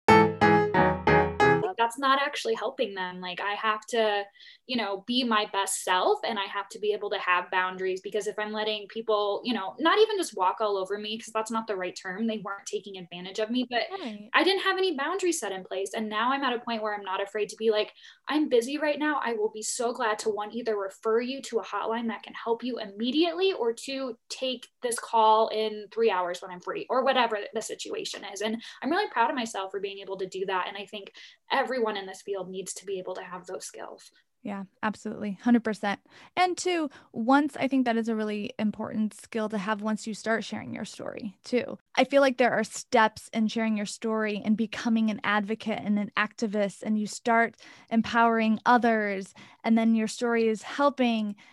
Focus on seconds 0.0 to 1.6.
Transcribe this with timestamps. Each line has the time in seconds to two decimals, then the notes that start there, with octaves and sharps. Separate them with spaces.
0.08 G#2 E3 A4
0.41 G#2 E3 G#4
0.74 E2 D#3 F#3
1.07 E2 D#3 F#3 G#4
1.40 C3 E3 G#4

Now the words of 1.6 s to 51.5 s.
that that's not actually helping them like i have to you know be my best self and i have to be able to have boundaries because if i'm letting people you know not even just walk all over me because that's not the right term they weren't taking advantage of me but right. i didn't have any boundaries set in place and now i'm at a point where i'm not afraid to be like i'm busy right now i will be so glad to one either refer you to a hotline hotline that can help you immediately or to take this call in three hours when I'm free or whatever the situation is. And I'm really proud of myself for being able to do that. And I think everyone in this field needs to be able to have those skills. Yeah, absolutely. 100%. And two, once I think that is a really important skill to have once you start sharing your story, too. I feel like there are steps in sharing your story and becoming an advocate and an activist, and you start empowering others, and then your story is helping,